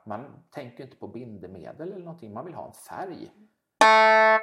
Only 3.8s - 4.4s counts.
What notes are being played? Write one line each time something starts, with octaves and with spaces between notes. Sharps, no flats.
A3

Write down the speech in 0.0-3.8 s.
Man tänker inte på bindemedel eller någonting, man vill ha en färg.